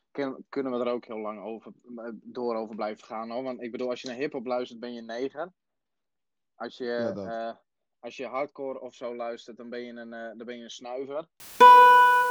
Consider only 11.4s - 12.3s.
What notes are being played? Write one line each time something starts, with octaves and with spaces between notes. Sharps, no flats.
B4